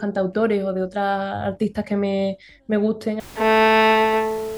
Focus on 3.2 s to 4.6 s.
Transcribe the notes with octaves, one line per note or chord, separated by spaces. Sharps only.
A3